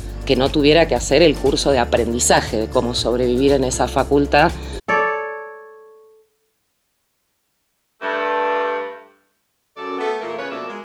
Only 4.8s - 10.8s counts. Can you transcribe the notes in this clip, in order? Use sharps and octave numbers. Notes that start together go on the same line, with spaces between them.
A4 C#5 D5
G2 A3
F#2 A4 D5
A3 B3 A4
E2 A#2 A3 A#3
C#3 C#4 B4 C#5
B2 F3 A3 A#3 D5 E5
G#3 A#4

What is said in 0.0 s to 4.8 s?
que no tuviera que hacer el curso de aprendizaje de cómo sobrevivir en esa facultad